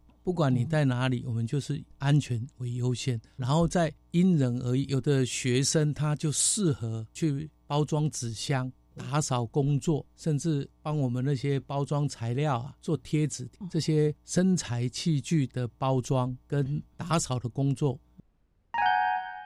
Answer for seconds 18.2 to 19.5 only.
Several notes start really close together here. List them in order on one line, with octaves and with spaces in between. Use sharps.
A#5 G#5 F#5 G6